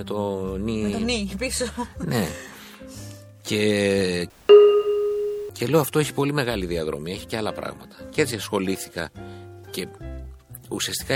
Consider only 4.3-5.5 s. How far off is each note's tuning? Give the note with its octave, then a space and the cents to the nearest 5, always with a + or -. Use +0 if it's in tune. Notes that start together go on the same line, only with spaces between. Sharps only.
G#4 -5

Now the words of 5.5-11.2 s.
και λέω αυτό έχει πολύ μεγάλη διαδρομή, έχει και άλλα πράγματα. Και έτσι ασχολήθηκα και ουσιαστικά